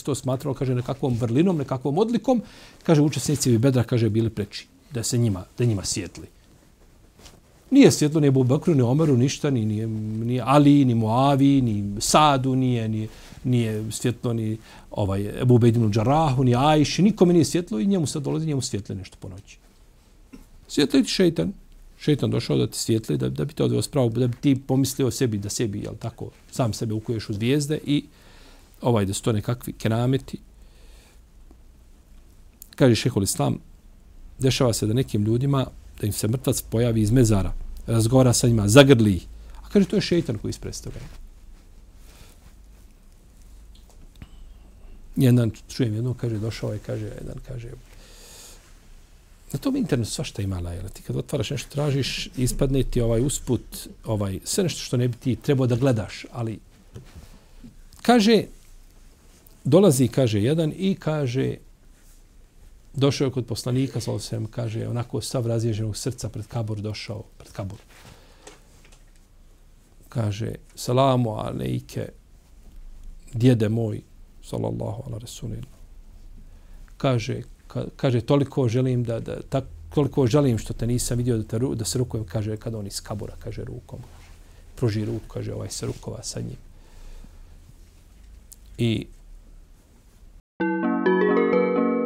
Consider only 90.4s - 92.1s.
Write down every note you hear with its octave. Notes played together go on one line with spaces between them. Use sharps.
F#3 E4
A#3 C#4
F#3 F#4
G#4
A#3 C#4
A#4
F#3 B4
A#3 C#4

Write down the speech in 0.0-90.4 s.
to smatrao, kaže, nekakvom vrlinom, nekakvom odlikom, kaže, učesnici bedra, kaže, bili preči, da se njima, da njima svjetli. Nije svjetlo, nije Bubakru, ni Omeru, ništa, ni, ni, ni Ali, ni Moavi, ni Sadu, nije, ni, nije svjetlo, ni ovaj, Ebu Bejdinu Džarahu, ni Ajši, nikome nije svjetlo i njemu sad dolazi, njemu svjetle nešto po noći. Svjetlo šeitan, šeitan došao da ti svjetli, da, da bi te odveo spravu, da bi ti pomislio o sebi, da sebi, jel tako, sam sebe ukuješ u zvijezde i ovaj, da su to nekakvi kenameti. Kaže šehol islam, dešava se da nekim ljudima, da im se mrtvac pojavi iz mezara, razgovara sa njima, zagrli ih. A kaže, to je šeitan koji ispredstavlja. Jedan, čujem jedno, kaže, došao je, kaže, jedan, kaže, Na tom internetu svašta ima lajela. Ti kad otvaraš nešto, tražiš, ispadne ti ovaj usput, ovaj, sve nešto što ne bi ti trebao da gledaš, ali kaže, dolazi, kaže, jedan i kaže, došao je kod poslanika, sam, kaže, onako sav razježenog srca pred kabor došao, pred kabor. Kaže, salamu alejke, djede moj, sallallahu ala rasulina. Kaže, kaže toliko želim da, da tak, toliko želim što te nisam vidio da, te, da se rukujem, kaže kada on iz kabura, kaže rukom. Pruži ruku, kaže ovaj se rukova sa njim. I